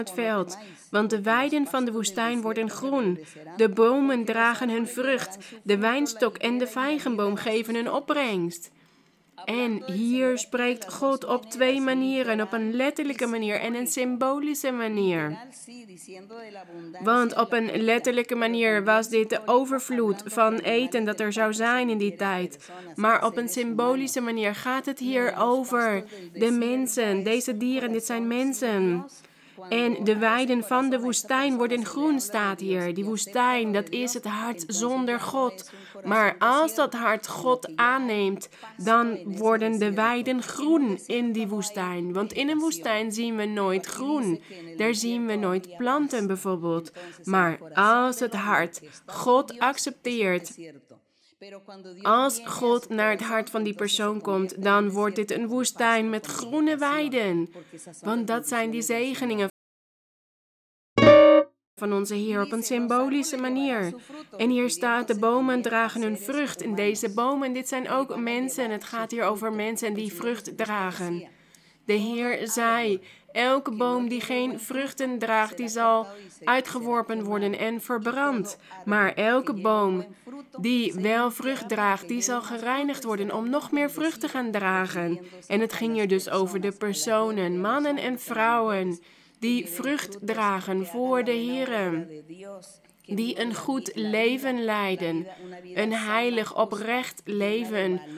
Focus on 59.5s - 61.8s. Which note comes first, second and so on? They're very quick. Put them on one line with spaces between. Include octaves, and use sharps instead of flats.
C#5 D#4 D5